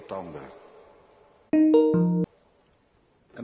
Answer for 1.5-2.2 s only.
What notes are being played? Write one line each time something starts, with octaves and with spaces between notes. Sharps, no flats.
D#4
A#4
F3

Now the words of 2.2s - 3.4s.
En